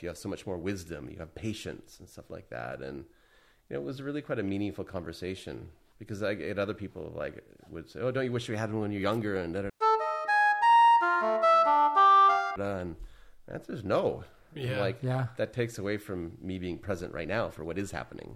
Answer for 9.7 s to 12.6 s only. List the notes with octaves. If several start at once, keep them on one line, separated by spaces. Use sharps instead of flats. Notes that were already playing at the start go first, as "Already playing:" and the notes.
A4
D#5
G#5
A#5
F4
A3
E5
D4
G4
F5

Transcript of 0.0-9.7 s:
You have so much more wisdom, you have patience and stuff like that. And you know, it was really quite a meaningful conversation because I get other people like would say, "Oh, don't you wish you had one when you're younger?" and da da